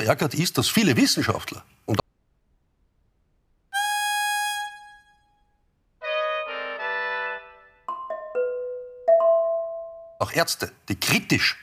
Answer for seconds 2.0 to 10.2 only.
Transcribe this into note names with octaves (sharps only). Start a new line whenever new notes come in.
G#5
B4 C#5 D#5
G#3 C4 A4 A#4 D5
G3 B4 E5 A5
C6
D#5
B4
E5
C6